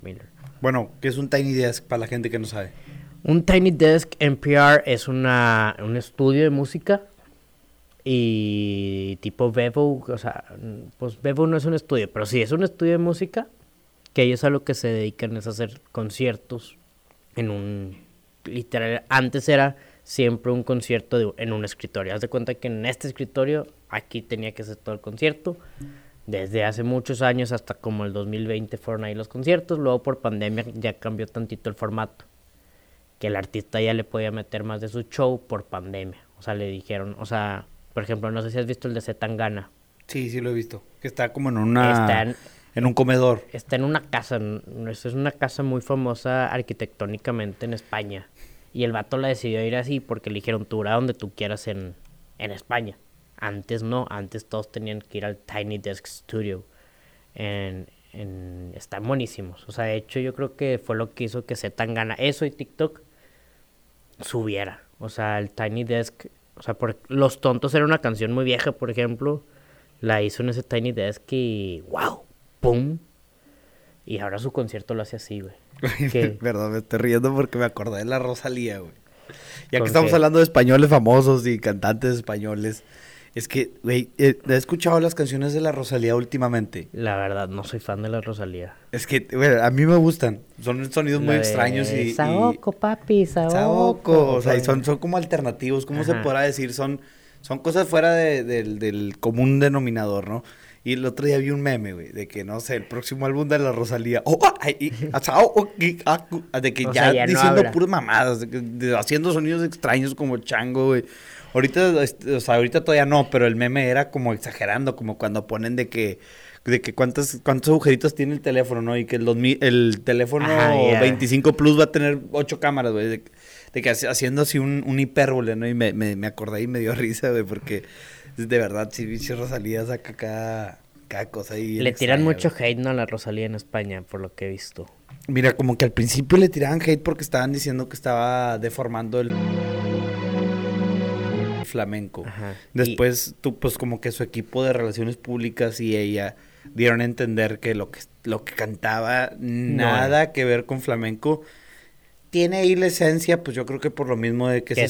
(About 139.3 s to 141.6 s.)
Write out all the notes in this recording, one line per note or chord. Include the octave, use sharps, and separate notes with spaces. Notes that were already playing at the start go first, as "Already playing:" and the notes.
Already playing: G#2 F3 B4
B4
G#2 F#3 B4
B4
A2 F3 G#4